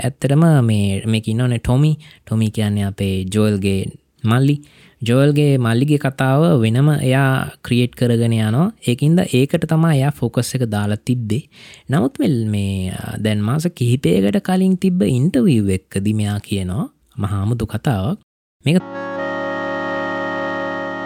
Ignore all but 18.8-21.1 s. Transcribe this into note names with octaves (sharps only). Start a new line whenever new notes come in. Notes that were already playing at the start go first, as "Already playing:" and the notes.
Already playing: A2 F#3 C#4
C#5
D#5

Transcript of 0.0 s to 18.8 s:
ඇත්තරම මේ මේකින්නවන ටොමි ටොමි කියන්නේ අපේ ජෝල්ගේ මල්ලි. ජෝල්ගේ මල්ලිගේ කතාව වෙනම එයා ක්‍රියේට් කරගෙන යනවා. ඒකින්ද ඒකට තමා එයා ෆෝකස් එක දාලා තිබ්බේ. නමුත් මෙල් මේ දැන් මාස කිහිපයකට කලින් තිබ්බ ඉන්ටවීව් එක්කදි මෙයා කියනවා මහාමුතු කතාවක්. මේක